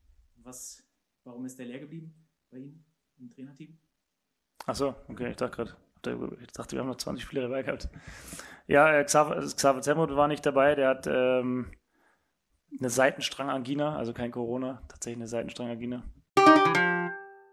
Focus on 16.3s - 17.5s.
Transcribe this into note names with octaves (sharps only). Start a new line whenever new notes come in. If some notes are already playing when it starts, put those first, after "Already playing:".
G4
D#4
G4
E3
F3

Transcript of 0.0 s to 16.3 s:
was, warum ist der leer geblieben bei Ihnen im Trainerteam? Achso, okay, ich dachte gerade. Ich dachte, wir haben noch 20 Spieler dabei gehabt. Ja, äh, Xaver, Xaver Zemmour war nicht dabei. Der hat ähm, eine Seitenstrangangina, also kein Corona, tatsächlich eine Seitenstrangangina.